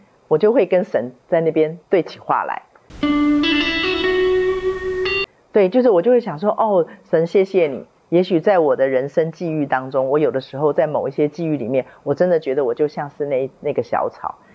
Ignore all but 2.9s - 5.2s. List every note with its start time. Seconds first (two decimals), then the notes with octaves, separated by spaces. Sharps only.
3.03 D4
3.43 E4
3.52 D4
3.60 E4
3.83 F#4
3.94 E4
4.04 F#4
5.05 G4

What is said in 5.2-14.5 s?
对，就是我就会想说，哦，神谢谢你。也许在我的人生际遇当中，我有的时候在某一些际遇里面，我真的觉得我就像是那那个小草，